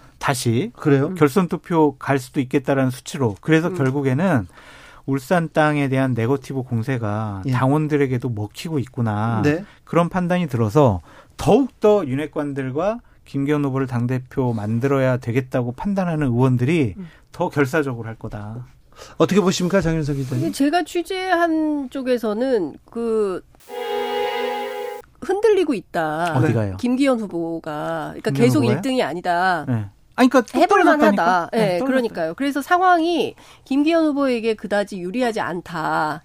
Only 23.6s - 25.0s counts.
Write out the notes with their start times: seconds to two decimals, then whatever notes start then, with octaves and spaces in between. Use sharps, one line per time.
23.71 B3 G#4 A#4 C5